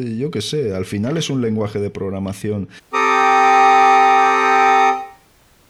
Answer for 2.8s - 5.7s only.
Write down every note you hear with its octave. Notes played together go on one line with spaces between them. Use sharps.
C4 G4 A4 A#5 D6 D#6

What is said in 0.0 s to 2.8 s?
Yo qué sé, al final es un lenguaje de programación.